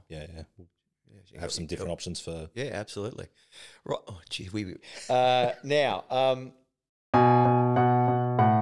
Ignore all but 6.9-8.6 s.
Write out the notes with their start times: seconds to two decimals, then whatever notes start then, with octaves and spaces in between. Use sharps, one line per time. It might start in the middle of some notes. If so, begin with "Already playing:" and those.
7.14 B2 G#5
7.45 B2
7.76 B2 F#5
8.08 B2
8.39 A2 F#5